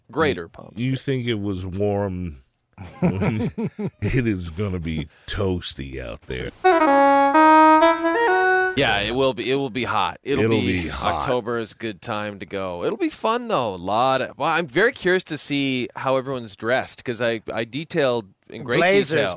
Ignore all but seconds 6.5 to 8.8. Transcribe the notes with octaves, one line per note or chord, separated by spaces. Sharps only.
F#4
E4
D#4
C#4
D#4
E4
E4
A#4
F#4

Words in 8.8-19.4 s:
Yeah, it will be. It will be hot. It'll, It'll be, be hot. October is a good time to go. It'll be fun though. A lot of. Well, I'm very curious to see how everyone's dressed because I I detailed in great blazers, detail.